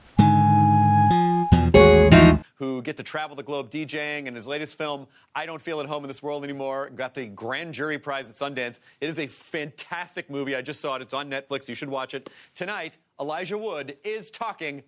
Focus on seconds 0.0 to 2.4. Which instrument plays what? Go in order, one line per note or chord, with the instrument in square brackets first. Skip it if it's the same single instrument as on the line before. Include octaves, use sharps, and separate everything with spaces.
[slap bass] G#2 D3 D#3 [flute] G#5
[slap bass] F3
E2 B2 F3
[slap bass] A1 D#2 G#3 [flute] F#4 [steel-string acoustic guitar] G#4 C#5
[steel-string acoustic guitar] E3 F3 D#4 [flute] F#4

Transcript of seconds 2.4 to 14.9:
who get to travel the globe DJing. And his latest film, I Don't Feel at Home in This World Anymore, got the Grand Jury Prize at Sundance. It is a fantastic movie. I just saw it. It's on Netflix. You should watch it. Tonight, Elijah Wood is talking